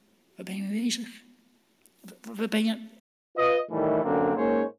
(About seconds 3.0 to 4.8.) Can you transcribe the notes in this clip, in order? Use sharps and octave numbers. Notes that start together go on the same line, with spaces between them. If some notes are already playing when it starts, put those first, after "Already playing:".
F4 B4 D#5
A2 D#3 E3 G3 A3
F#2 D3 A#3 C4 D4
G#2 A#3 C#4 C5 C#5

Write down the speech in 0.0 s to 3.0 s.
Waar ben je mee bezig? Waar ben je?